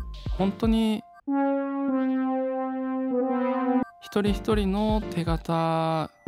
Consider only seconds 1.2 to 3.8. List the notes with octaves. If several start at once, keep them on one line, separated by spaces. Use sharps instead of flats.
C#4
C4
B3
C4
B3
C4